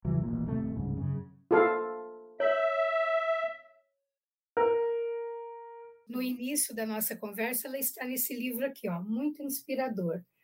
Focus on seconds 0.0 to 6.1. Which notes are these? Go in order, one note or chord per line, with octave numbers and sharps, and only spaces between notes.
E2 C#3 E3 F#3
D#1 A1 A#2
D#1 A2 C3 A3
D1 C2 G#2 C#3
F#2 C#3
F4 A4 F5
C#5 E5
A#4